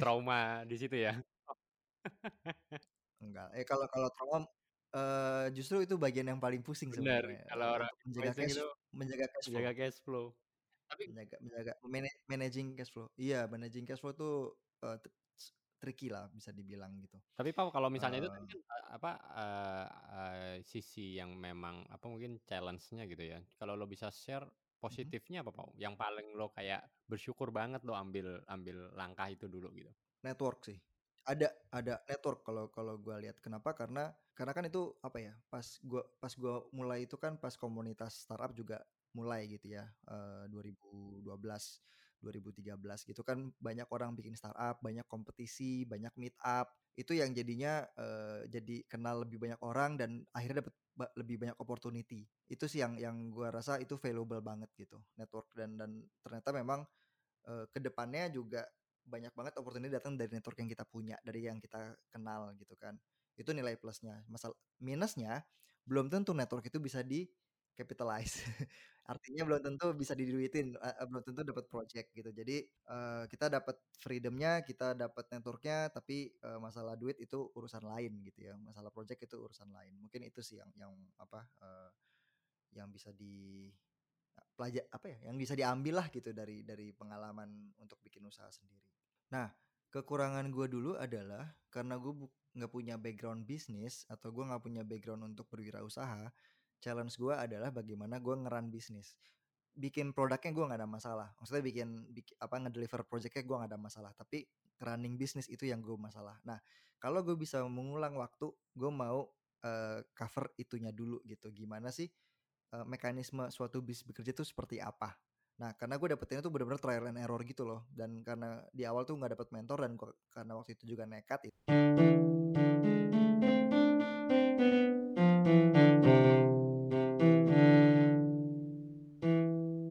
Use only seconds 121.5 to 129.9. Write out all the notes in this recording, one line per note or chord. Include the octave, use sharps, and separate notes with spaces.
D3
E3
D3
G#3
A3
C4
D4
D4
C4
B3
F3
E3
D3
C3
C3
E3
D3
E3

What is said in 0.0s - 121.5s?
trauma di situ ya. enggak eh kalau kalau trauma eh, justru itu bagian yang paling pusing Benar, sebenarnya kalau eh, orang menjaga cash itu menjaga cash flow menjaga cash flow. Tapi menjaga menjaga mana- managing cash flow iya managing cash flow tuh tr- tricky lah bisa dibilang gitu tapi Pau kalau misalnya itu Eh, tadi kan eh, apa eh, eh, sisi yang memang apa mungkin challenge-nya gitu ya. Kalau lo bisa share mhm. positifnya apa Pau? Yang paling lo kayak bersyukur banget lo ambil ambil langkah itu dulu gitu. network sih ada ada network kalau kalau gue lihat kenapa karena karena kan itu apa ya pas gua pas gua mulai itu kan pas komunitas startup juga mulai gitu ya eh, 2012 2013 gitu kan banyak orang bikin startup banyak kompetisi banyak meet up itu yang jadinya eh, jadi kenal lebih banyak orang dan akhirnya dapat lebih banyak opportunity itu sih yang yang gua rasa itu valuable banget gitu network dan dan ternyata memang eh, ke depannya juga banyak banget opportunity datang dari network yang kita punya, dari yang kita kenal gitu kan. Itu nilai plusnya. Masalah minusnya belum tentu network itu bisa di capitalize. Artinya belum tentu bisa diduitin, eh, belum tentu dapat project gitu. Jadi eh, kita dapat freedomnya, kita dapat networknya, tapi eh, masalah duit itu urusan lain gitu ya. Masalah project itu urusan lain. Mungkin itu sih yang yang apa eh, yang bisa di pelajar apa ya yang bisa diambil lah gitu dari dari pengalaman untuk bikin usaha sendiri. Nah kekurangan gue dulu adalah karena gue nggak punya background bisnis atau gue nggak punya background untuk berwirausaha, challenge gue adalah bagaimana gue ngeran bisnis. Bikin produknya gue nggak ada masalah, maksudnya bikin, bikin apa ngedeliver projectnya gue nggak ada masalah, tapi running bisnis itu yang gue masalah. Nah kalau gue bisa mengulang waktu, gue mau uh, cover itunya dulu gitu. Gimana sih uh, mekanisme suatu bis bekerja itu seperti apa. Nah, karena gue dapetinnya tuh benar-benar trial and error gitu loh. Dan karena di awal tuh nggak dapet mentor dan gua, karena waktu itu juga nekat,